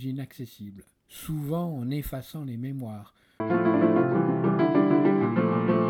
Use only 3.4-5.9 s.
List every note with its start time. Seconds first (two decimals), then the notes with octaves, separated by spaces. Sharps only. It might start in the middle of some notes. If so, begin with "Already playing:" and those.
Already playing: A2 E4
3.50 F3 A3 F4
3.65 A2 E4
3.74 D4
3.81 F3 A3 E4
3.96 C3 F4
4.12 E3 G3
4.28 C3
4.44 E3 G3
4.59 D3 E4
4.75 G3 D4
4.90 D3 E4
5.05 G3
5.21 A#2
5.36 F3 A3
5.52 A#2
5.68 F3 A3